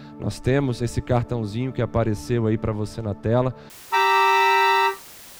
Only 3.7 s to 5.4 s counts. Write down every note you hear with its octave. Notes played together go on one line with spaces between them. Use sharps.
G4 A#5 B5 D6 E6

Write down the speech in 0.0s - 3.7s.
Nós temos esse cartãozinho que apareceu aí para você na tela.